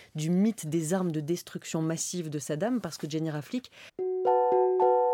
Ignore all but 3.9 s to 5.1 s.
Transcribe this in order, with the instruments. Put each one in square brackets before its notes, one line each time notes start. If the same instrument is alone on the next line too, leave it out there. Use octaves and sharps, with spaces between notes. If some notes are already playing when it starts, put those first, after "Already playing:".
[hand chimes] F#4
B4 F#5 A5
F#4
B4 F#5 A5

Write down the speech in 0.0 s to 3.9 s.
du mythe des armes de destruction massive de Saddam, parce que Jenny Raflik,